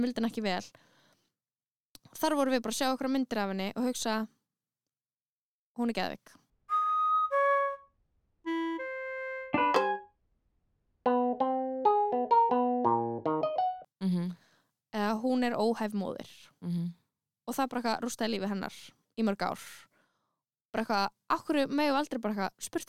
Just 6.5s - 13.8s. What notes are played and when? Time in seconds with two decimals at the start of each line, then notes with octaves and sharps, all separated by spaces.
6.70 D#6
7.31 C#5
8.46 E4
8.79 C5
9.54 D4 B4
9.74 G3 C5 G#5
11.06 B3
11.40 C4
11.85 G#4
12.12 B3
12.31 A#4
12.51 B3
12.85 A#2
13.26 D#3
13.43 D#5
13.58 F#5